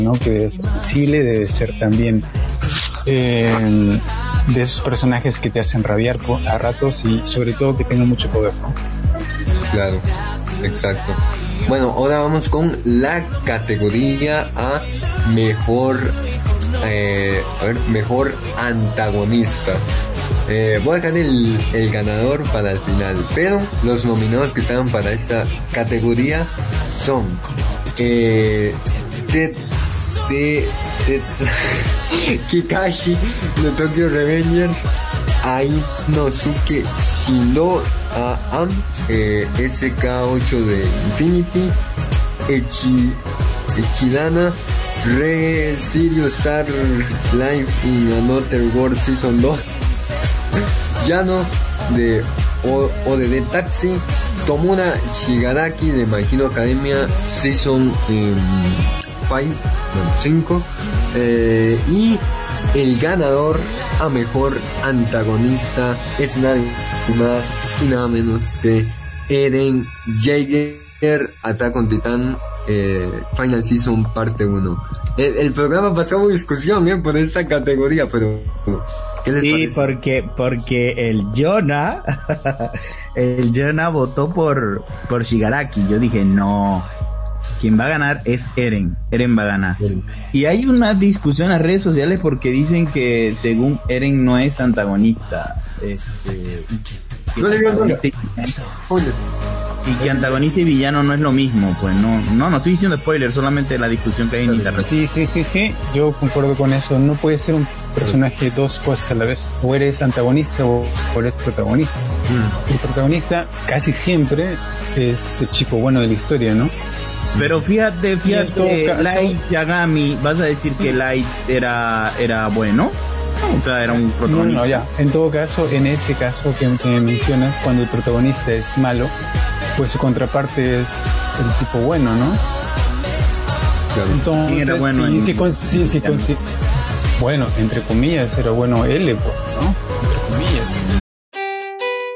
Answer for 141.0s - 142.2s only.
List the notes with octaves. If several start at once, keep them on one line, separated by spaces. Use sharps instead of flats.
G4
B4